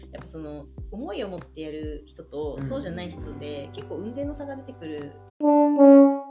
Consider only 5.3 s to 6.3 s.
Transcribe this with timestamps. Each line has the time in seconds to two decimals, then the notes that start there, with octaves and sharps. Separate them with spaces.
5.42 D4
5.77 C#4